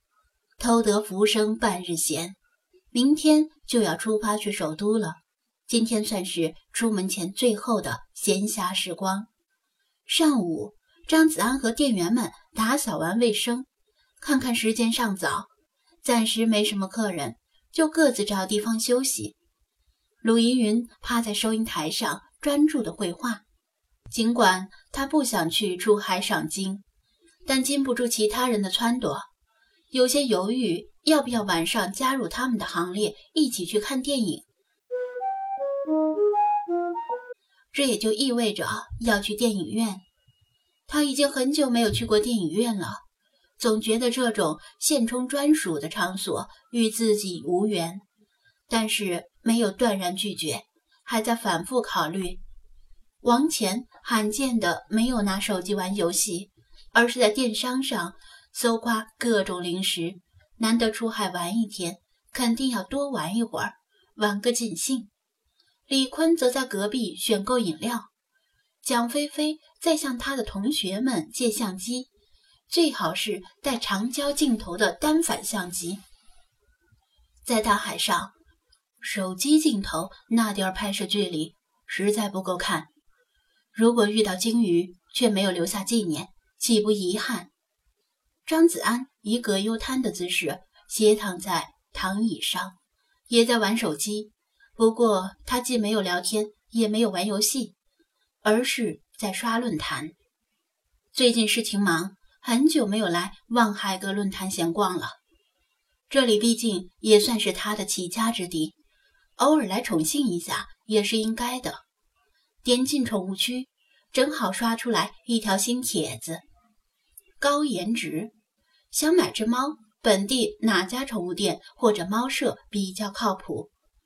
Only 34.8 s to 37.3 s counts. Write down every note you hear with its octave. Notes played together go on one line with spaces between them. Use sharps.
B4
G5
C#5
D#4
G#4
G#5
F4
A#5
B4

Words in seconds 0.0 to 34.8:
偷得浮生半日闲，明天就要出发去首都了。今天算是出门前最后的闲暇时光。上午，张子安和店员们打扫完卫生，看看时间尚早，暂时没什么客人，就各自找地方休息。鲁依云趴在收银台上专注的绘画，尽管他不想去出海赏金，但禁不住其他人的撺掇，有些犹豫要不要晚上加入他们的行列，一起去看电影。